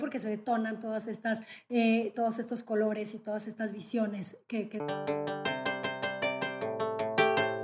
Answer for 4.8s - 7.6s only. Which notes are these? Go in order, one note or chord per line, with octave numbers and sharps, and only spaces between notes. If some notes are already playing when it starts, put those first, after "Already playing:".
Already playing: D3
G3
D3
G3
C3 C5
G3 C5
C3 C5
G3 C5
C3 D5
G3 C5
A2
A3
A2
A3 G4
A2 C5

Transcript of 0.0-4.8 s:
Porque se detonan todas estas, eh, todos estos colores y todas estas visiones que, que